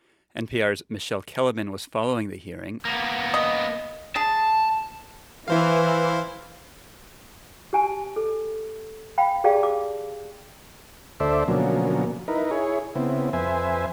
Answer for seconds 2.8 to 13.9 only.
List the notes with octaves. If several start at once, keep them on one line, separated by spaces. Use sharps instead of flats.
A#3 B3
D#5
G#4 A5
E3 E4 C5 F5
G4 G#5 A5
A4
F5 G5 B5
G4 G#4 D5 F5 G5 A5
D6
D2 A4 C5 D5 E5
B2 D3 F3 F#3 A#3 C#4
D#4 E4 A#4 B4
E4 G#4 C#5
C#3 B3 C4 E4
F2 B4 C5 E5 G#5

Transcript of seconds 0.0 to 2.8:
NPR's Michele Kelemen was following the hearing.